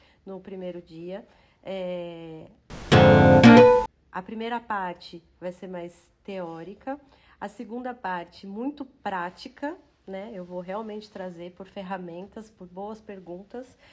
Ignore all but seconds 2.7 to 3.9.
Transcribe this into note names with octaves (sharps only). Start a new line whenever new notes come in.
F2 G#2 D3
A#3 D4
B4